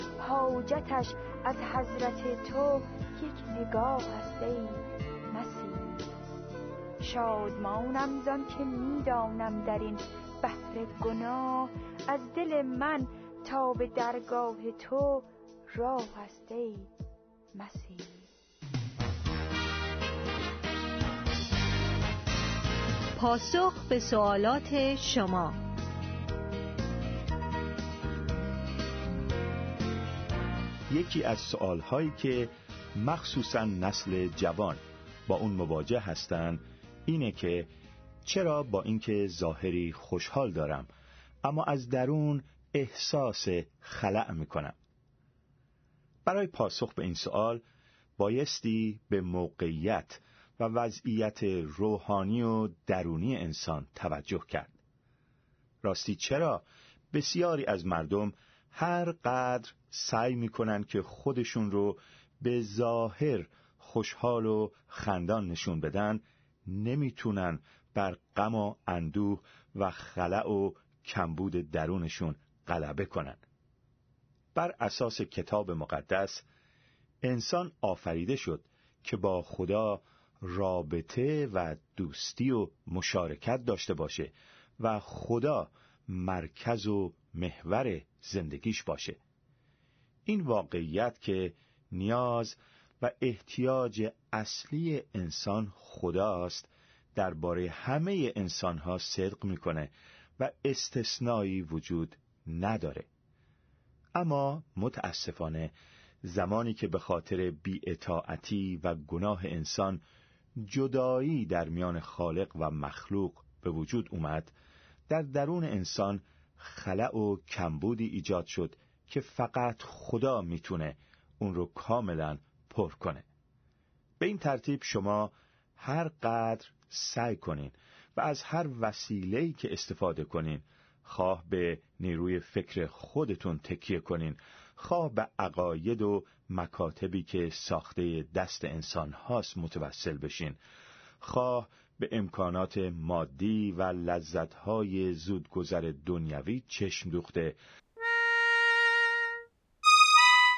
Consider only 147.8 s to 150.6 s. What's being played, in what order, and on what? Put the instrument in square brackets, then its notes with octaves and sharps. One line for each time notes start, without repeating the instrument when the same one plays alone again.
[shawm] A#4
[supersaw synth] D#6
[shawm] B5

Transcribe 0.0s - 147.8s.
حاجتش از حضرت تو یک نگاه است ای مسیح. شادمانم زان که می‌دانم در این بحر گناه از دل من تا به درگاه تو راه است ای مسیح. پاسخ به سوالات شما. یکی از سوالهایی که مخصوصا نسل جوان با اون مواجه هستند اینه که چرا با اینکه ظاهری خوشحال دارم اما از درون احساس خلع می‌کنم؟ برای پاسخ به این سوال بایستی به موقعیت و وضعیت روحانی و درونی انسان توجه کرد. راستی چرا بسیاری از مردم هر قدر سعی می‌کنن که خودشون رو به ظاهر خوشحال و خندان نشون بدن نمی‌تونن بر غم و اندوه و خلع و کمبود درونشون غلبه کنن. بر اساس کتاب مقدس انسان آفریده شد که با خدا رابطه و دوستی و مشارکت داشته باشه و خدا مرکز و محور زندگیش باشه. این واقعیت که نیاز و احتیاج اصلی انسان خداست درباره همه انسانها صدق می‌کنه و استثنایی وجود نداره. اما متاسفانه زمانی که به خاطر بیاطاعتی و گناه انسان جدایی در میان خالق و مخلوق به وجود اومد در درون انسان خلع و کمبودی ایجاد شد که فقط خدا می‌تونه اون رو کاملا پر کنه. به این ترتیب شما هر قدر سعی کنین و از هر وسیله‌ای که استفاده کنین خواه به نیروی فکر خودتون تکیه کنین. خواه به عقاید و مکاتبی که ساخته دست انسان هاست متوسل بشین. خواه به امکانات مادی و لذتهای زودگذر دنیوی چشم دوخته.